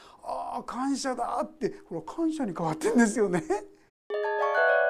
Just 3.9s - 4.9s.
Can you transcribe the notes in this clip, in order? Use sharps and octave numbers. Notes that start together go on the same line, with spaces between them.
G#4 D#5
D#5 A5 G#6
D5 D#5 F5 G#5 C#6
B4 E5 F#5 F#6 G#6
C#5 D5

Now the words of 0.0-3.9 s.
ああ感謝だってほら感謝に変わってんですよね。